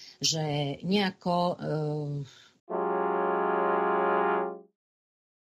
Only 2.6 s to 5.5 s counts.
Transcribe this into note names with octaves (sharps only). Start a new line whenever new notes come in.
F#3 G#3 C#4 F4 G4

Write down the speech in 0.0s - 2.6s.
že nejako e,